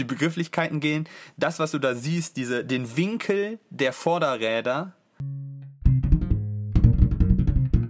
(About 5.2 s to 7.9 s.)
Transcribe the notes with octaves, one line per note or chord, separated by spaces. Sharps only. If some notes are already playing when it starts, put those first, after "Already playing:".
Already playing: C#3
C3
C#3
D#3
F3
G#2
G#2
A#2
C#3
G#2
A#2
G#2
F#2
A#2
C3
C#3
C3
A#2